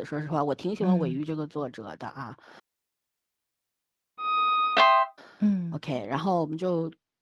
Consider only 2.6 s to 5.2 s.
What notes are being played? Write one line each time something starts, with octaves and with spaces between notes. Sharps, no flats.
D#6
E5 G5 C6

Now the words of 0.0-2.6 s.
说实话，我挺喜欢尾鱼这个作者的啊。